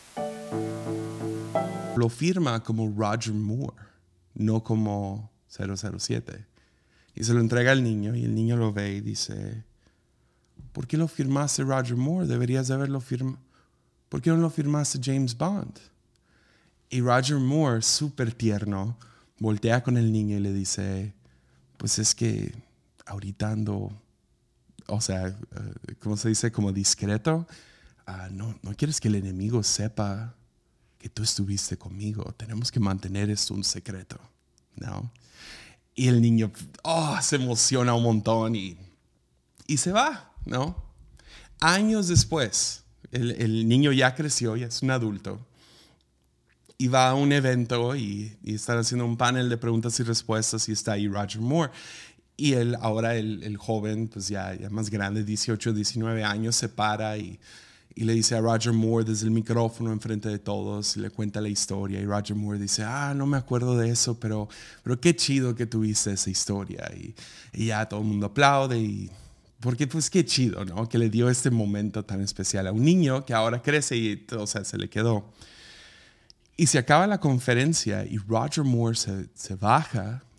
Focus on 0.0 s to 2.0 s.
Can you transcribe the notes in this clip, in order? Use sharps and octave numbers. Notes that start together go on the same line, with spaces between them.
A3 D5 F#5
A2
A2
A2
F#3 E5 G5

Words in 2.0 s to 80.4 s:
lo firma como Roger Moore no como 007. Y se lo entrega al niño y el niño lo ve y dice, ¿por qué lo firmaste Roger Moore? Deberías de haberlo firmado. ¿Por qué no lo firmaste James Bond? Y Roger Moore, súper tierno, voltea con el niño y le dice, pues es que ahorita ando, o sea, eh, ¿cómo se dice? Como discreto. Ah, no, no quieres que el enemigo sepa que tú estuviste conmigo. Tenemos que mantener esto un secreto, ¿no? Y el niño oh, se emociona un montón y, y se va, ¿no? Años después, el, el, niño ya creció, ya es un adulto, y va a un evento y, y, están haciendo un panel de preguntas y respuestas y está ahí Roger Moore. Y él, ahora el, joven, pues ya, ya más grande, 18, 19 años, se para y y le dice a Roger Moore desde el micrófono enfrente de todos y le cuenta la historia y Roger Moore dice, ah, no me acuerdo de eso, pero, pero qué chido que tuviste esa historia y, ya todo el mundo aplaude y porque pues qué chido, ¿no? Que le dio este momento tan especial a un niño que ahora crece y o sea, se le quedó. Y se acaba la conferencia y Roger Moore se, baja